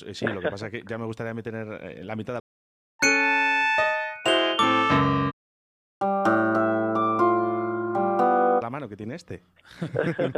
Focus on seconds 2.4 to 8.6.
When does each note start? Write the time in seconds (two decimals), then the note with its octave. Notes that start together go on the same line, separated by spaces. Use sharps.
3.02 C#4 A4 A5 F#6 C#7 D#7
3.78 D#5
4.26 G#3 E4 F#4 C5 F7 G7
4.59 A2 C4 A4 D6
4.90 C#2 F#2
6.01 G3
6.25 A2
6.55 E5
6.95 D6
7.19 F4
7.95 G3
8.19 B3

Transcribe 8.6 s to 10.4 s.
la mano que tiene este.